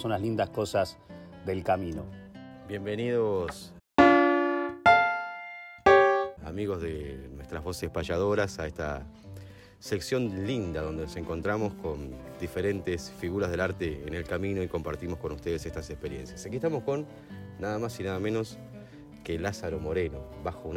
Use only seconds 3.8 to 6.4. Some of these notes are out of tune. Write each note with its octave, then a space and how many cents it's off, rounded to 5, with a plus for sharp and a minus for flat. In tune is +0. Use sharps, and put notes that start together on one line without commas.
D4 -40 F4 +0
F5 +0 A5 +0
G4 +0 C#5 +0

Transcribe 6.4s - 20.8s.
amigos de nuestras voces payadoras a esta sección linda donde nos encontramos con diferentes figuras del arte en el camino y compartimos con ustedes estas experiencias. Aquí estamos con nada más y nada menos que Lázaro Moreno. Bajo un